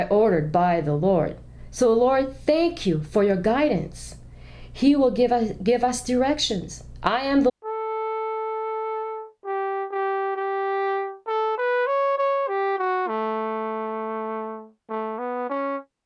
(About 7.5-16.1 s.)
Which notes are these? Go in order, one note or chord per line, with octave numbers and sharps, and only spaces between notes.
A4
G4
G4
G4
A4
B4
C#5
C#5
G4
F#4
A3
A3
B3
C#4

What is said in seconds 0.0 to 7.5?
ordered by the Lord. So, Lord, thank you for your guidance. He will give us, give us directions. I am the